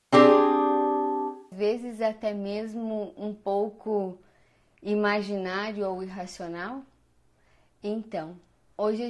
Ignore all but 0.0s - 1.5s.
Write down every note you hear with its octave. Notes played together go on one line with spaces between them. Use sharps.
C4 D4 G4 G#4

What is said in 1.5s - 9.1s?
vezes até mesmo um pouco imaginário ou irracional? Então, hoje a